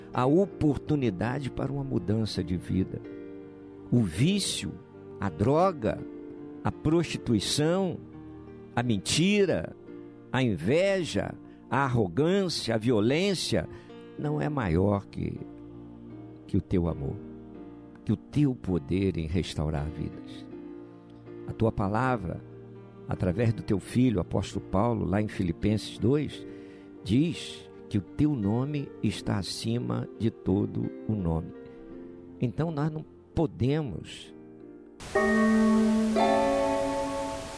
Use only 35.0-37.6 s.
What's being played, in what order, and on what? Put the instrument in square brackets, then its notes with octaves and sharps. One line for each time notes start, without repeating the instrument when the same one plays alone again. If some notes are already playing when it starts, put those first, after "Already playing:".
[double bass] A3 [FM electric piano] G4 D#5 C#6 [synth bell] A#6
[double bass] C#4 [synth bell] G4 F5 G5 [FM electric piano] E5 A5